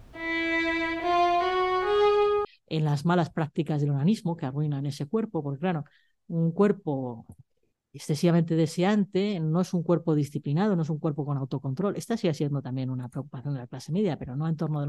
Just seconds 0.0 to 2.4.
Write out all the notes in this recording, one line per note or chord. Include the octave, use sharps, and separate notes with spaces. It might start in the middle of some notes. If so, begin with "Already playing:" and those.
E4
F4
F#4
G#4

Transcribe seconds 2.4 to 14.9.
en las malas prácticas del onanismo que arruinan ese cuerpo, porque claro, un cuerpo excesivamente deseante, no es un cuerpo disciplinado, no es un cuerpo con autocontrol. Esta sigue siendo también una preocupación de la clase media, pero no en torno del